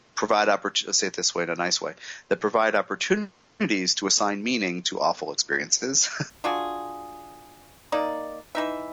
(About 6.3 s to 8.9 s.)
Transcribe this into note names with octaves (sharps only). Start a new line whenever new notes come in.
D4 F4 F#4 G#4
A#3 D#4 D5
E3 D#4 E5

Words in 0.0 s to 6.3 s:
provide say it this way in a nice way, that provide opportunities to assign meaning to awful experiences.